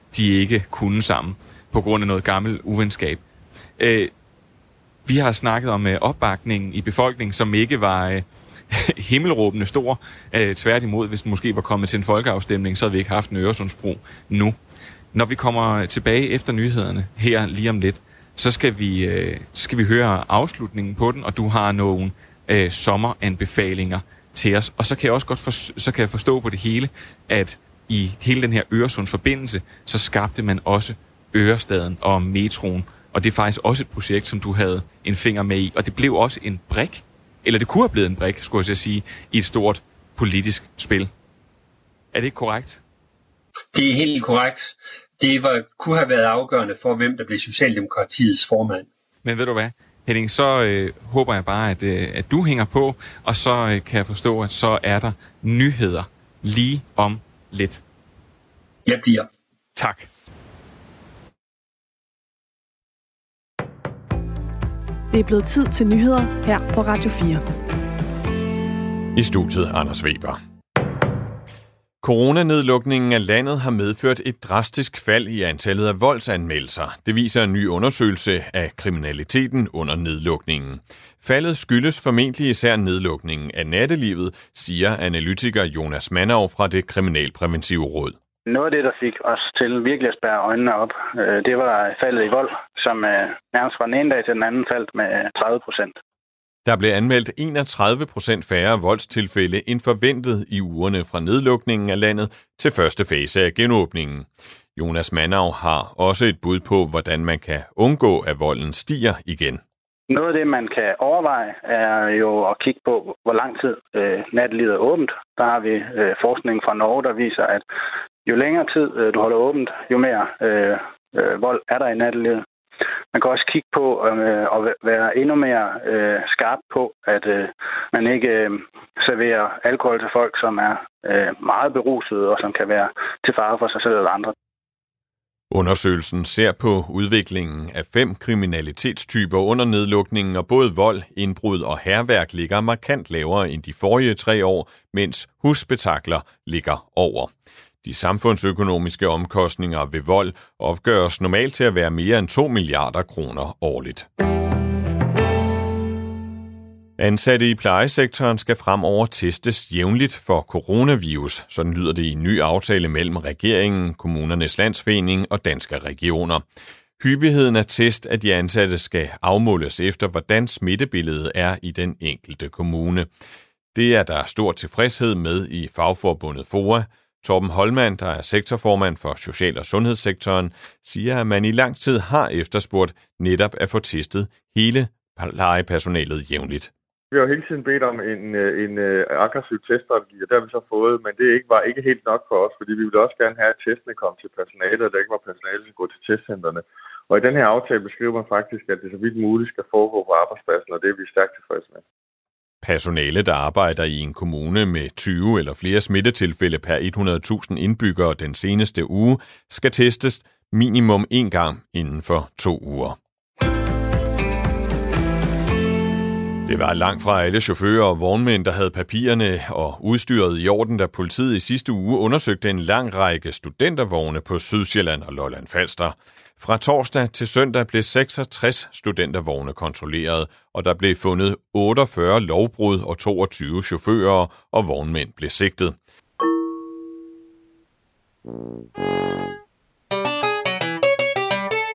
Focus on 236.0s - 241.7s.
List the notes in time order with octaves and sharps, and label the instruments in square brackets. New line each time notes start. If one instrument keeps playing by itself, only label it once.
[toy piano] E4 A#4 C#6
[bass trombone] A#1
[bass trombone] F#1 [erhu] G#4
[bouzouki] G3
D4
G#4
F#3
E3
C#5
C#5
G4
G3
A4